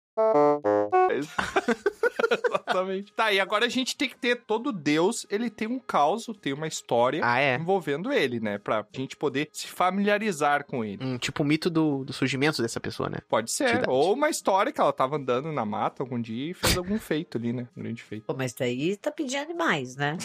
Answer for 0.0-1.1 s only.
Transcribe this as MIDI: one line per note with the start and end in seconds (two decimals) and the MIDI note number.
0.17 0.32 57
0.34 0.52 50
0.65 0.82 44
0.93 1.06 66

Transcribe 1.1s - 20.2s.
é Esse. Exatamente. Tá, e agora a gente tem que ter todo Deus, ele tem um caos, tem uma história Ah, é? envolvendo ele, né? Pra gente poder se familiarizar com ele. Hum, tipo o mito do, do surgimento dessa pessoa, né? Pode ser. Verdade. Ou uma história que ela tava andando na mata algum dia e fez algum feito ali, né? Um grande feito. Pô, mas daí tá pedindo demais, né?